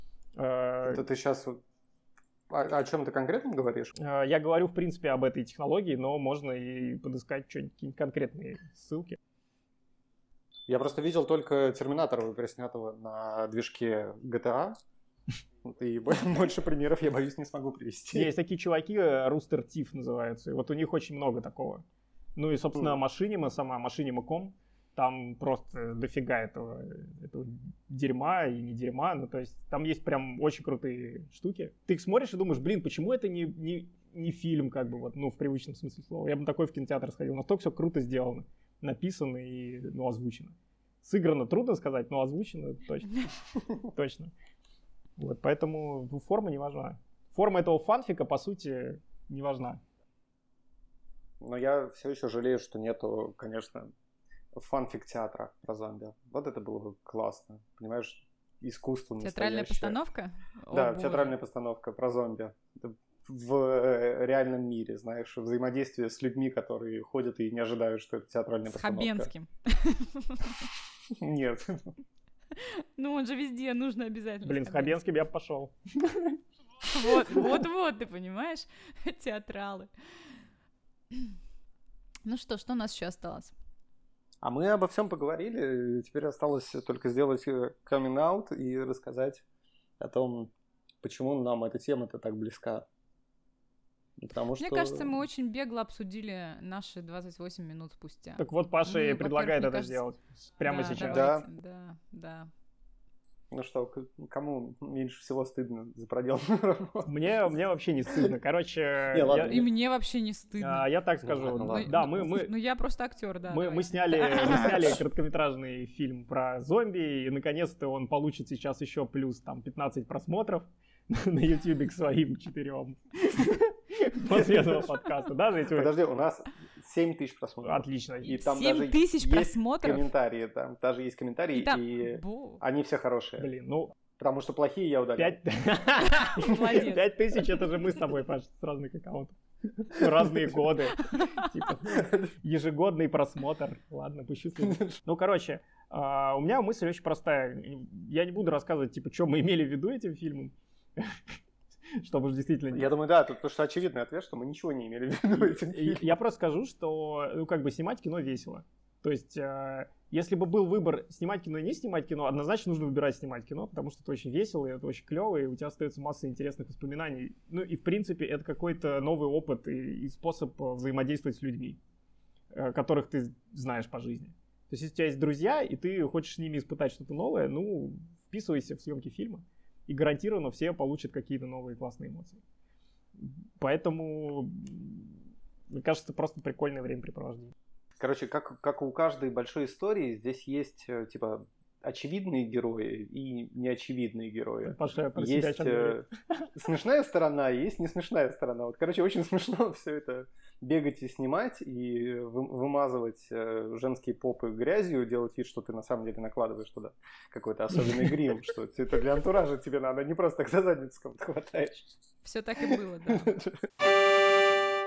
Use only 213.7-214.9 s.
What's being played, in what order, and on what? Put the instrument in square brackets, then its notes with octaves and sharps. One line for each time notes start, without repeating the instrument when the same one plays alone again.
[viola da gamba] G4 D5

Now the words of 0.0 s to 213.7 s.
Э, Это ты сейчас о, о чем ты конкретно говоришь? э, Я говорю, в принципе, об этой технологии, но можно и подыскать какие-нибудь конкретные ссылки. Я просто видел только Терминатора, переснятого на движке GTA. И больше примеров, я боюсь, не смогу привести. Есть такие чуваки, э, Rooster Teeth называются, и вот у них очень много такого. Ну и, собственно. Машинима сама, Машинима.ком, там просто дофига этого, этого дерьма и не дерьма, ну то есть там есть прям очень крутые штуки. Ты их смотришь и думаешь, блин, почему это не, не, не фильм, как бы, вот, ну в привычном смысле слова. Я бы такой в кинотеатр сходил, настолько все круто сделано, написано и, ну, озвучено. Сыграно трудно сказать, но озвучено точно. Точно. Вот, поэтому ну, форма не важна. Форма этого фанфика, по сути, не важна. Но я все еще жалею, что нету, конечно, фанфик театра про зомби. Вот это было бы классно. Понимаешь, искусство Театральная настоящее. постановка? О, Да, боже. театральная постановка про зомби. В э, реальном мире, знаешь, взаимодействие с людьми, которые ходят и не ожидают, что это театральная С постановка. Хабенским. Нет. Ну, он же везде, нужно обязательно. Блин, с Хабенским я бы пошел. Вот, вот, вот, ты понимаешь? Театралы. Ну что, что у нас еще осталось? А мы обо всем поговорили. Теперь осталось только сделать камин-аут и рассказать о том, почему нам эта тема-то так близка. Потому что... Мне кажется, мы очень бегло обсудили наши 28 минут спустя. Так вот, Паша Ну, и предлагает это кажется- сделать прямо Да, сейчас. Да. давайте, Да, да. Ну что, кому меньше всего стыдно за проделанную работу? Мне, мне вообще не стыдно. Короче, Не, ладно. я, И мне вообще не стыдно. а, я так скажу. ладно, ладно. Да, мы, мы, Ну, я просто актер, да. мы, давай. мы, сняли, мы сняли короткометражный фильм про зомби, и наконец-то он получит сейчас еще плюс там 15 просмотров на YouTube к своим четырем после этого подкаста. Даже если Подожди, у нас 7 тысяч просмотров. Отлично. И там 7 даже тысяч есть просмотров? комментарии, там даже есть комментарии, И там- и Бу. они все хорошие. Блин, ну, Потому что плохие я удалил. пять... Молодец. Пять тысяч, это же мы с тобой, Паш, с разных аккаунтов. Разные годы. Типа, ежегодный просмотр. Ладно, пусть Ну, короче, а, у меня мысль очень простая. Я не буду рассказывать, типа, что мы имели в виду этим фильмом. Чтобы действительно... Я думаю, да, тут потому что очевидный ответ, что мы ничего не имели в виду этим. Я просто скажу, что, ну, как бы снимать кино весело. То есть, э, если бы был выбор снимать кино и не снимать кино, однозначно нужно выбирать снимать кино, потому что это очень весело, и это очень клево, и у тебя остается масса интересных воспоминаний. Ну и, в принципе, это какой-то новый опыт и, и способ э, взаимодействовать с людьми, э, которых ты знаешь по жизни. То есть, если у тебя есть друзья, и ты хочешь с ними испытать что-то новое, ну, вписывайся в съемки фильма, и гарантированно все получат какие-то новые классные эмоции. Поэтому, мне кажется, просто прикольное времяпрепровождение. Короче, как, как у каждой большой истории, здесь есть, э, типа, очевидные герои и неочевидные герои. Паша, про себя Есть говорит. э, смешная сторона, есть не смешная сторона. Вот, короче, очень смешно все это бегать и снимать, и вы- вымазывать э, женские попы грязью, делать вид, что ты на самом деле накладываешь туда какой-то особенный грим, что это для антуража тебе надо, не просто так за задницу кого-то хватаешь. Все так и было, да.